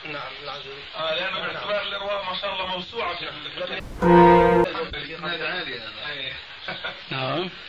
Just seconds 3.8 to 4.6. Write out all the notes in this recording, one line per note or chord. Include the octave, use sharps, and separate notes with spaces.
F3 A#4 B4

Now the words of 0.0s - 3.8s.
نعم بالعزو آه لأنه باعتبار الإرواء ما شاء الله موسوعة في